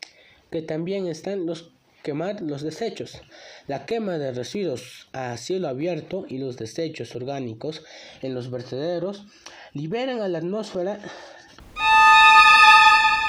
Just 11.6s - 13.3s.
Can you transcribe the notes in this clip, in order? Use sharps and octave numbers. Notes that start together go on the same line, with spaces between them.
A5 D#6